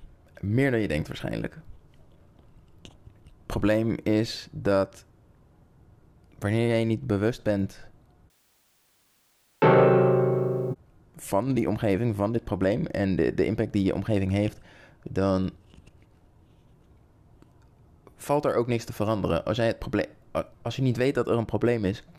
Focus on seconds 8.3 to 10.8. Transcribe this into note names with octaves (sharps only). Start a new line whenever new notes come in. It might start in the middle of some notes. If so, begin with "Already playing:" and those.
C3 D#3 F#3 C4 A4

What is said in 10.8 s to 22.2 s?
van die omgeving, van dit probleem en de, de impact die je omgeving heeft, dan valt er ook niks te veranderen. Als, jij het probleem, als je niet weet dat er een probleem is,